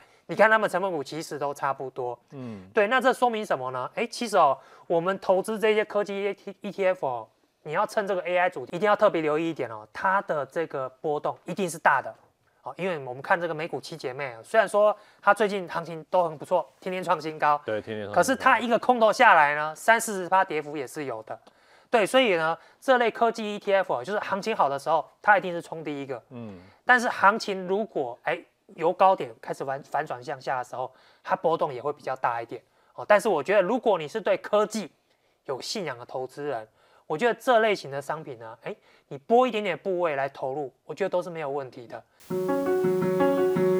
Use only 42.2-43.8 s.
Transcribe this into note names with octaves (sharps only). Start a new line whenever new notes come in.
F#3
C#4
F#4
F#3
F#3
C#4
F#4
F#3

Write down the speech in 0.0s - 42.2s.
嗯、你看他们成分股其实都差不多。嗯，对。那这说明什么呢？哎，其实哦，我们投资这些科技 ETF 哦，你要趁这个 AI 主题，一定要特别留意一点哦，它的这个波动一定是大的。因为我们看这个美股七姐妹啊，虽然说它最近行情都很不错，天天创新高，对，天天创新高。可是它一个空头下来呢，三四十趴跌幅也是有的，对，所以呢，这类科技 ETF 就是行情好的时候，它一定是冲第一个，嗯。但是行情如果哎由高点开始反反转向下的时候，它波动也会比较大一点哦。但是我觉得，如果你是对科技有信仰的投资人，我觉得这类型的商品呢，哎，你拨一点点部位来投入，我觉得都是没有问题的。